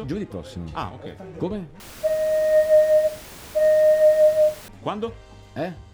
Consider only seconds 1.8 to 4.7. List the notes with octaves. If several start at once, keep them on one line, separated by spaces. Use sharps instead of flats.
D#5
D#5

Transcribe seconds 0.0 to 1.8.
Giovedì prossimo. Ah, ok. Come?